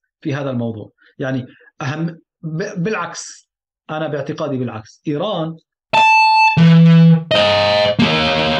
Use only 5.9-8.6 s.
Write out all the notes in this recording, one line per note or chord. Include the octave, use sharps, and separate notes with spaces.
A5
E3
C5 D#5
A#3 G4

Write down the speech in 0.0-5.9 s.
في هذا الموضوع. يعني أهم بالعكس أنا باعتقادي بالعكس. إيران